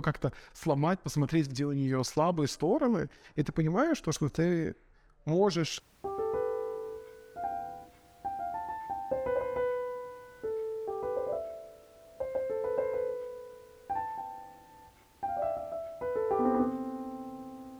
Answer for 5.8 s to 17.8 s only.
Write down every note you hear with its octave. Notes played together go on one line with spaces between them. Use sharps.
G4
A4
B4
F5
G5
F5
G5
F5
A5
A5
G5
C5
B4
C5
B4
B4
A4
G4
B4
C5
D5
E5
C5
C5
A4
B4
C5
B4
G5
A5
G5
G5
F5
D5
E5
E5
E5
B4
A4
G4
B3
C4
B3
C4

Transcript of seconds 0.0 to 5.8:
как-то сломать, посмотреть, где у нее слабые стороны. И ты понимаешь, то, что ты можешь